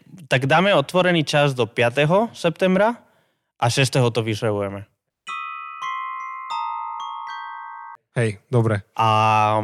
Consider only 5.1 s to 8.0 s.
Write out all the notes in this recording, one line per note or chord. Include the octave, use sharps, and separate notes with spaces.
C#6 D#6 E6 B6 D#7 F#7
C6 C#6 B6 C7
C7
A5 A#5 D#6
C#6
C#6 G6 B6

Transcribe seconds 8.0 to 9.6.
Hej, dobre. A,